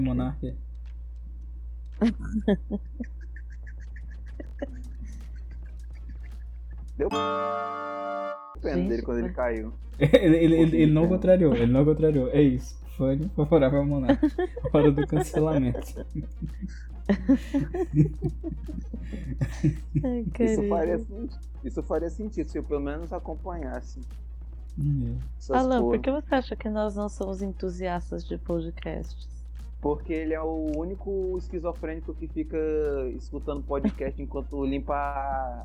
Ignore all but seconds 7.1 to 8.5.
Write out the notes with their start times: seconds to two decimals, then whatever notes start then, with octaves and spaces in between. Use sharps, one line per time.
7.11 G2 A3 D5 F5 A5 C#6 D#6